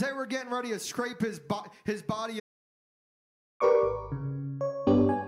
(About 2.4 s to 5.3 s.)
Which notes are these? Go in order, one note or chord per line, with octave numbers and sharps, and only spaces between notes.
G4 A#4 B4 D5 C#6 D6
G#1
C#3
C#5
G2 B3 D4 G4 C#5
G#5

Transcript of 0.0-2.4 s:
they were getting ready to scrape his, bo- his body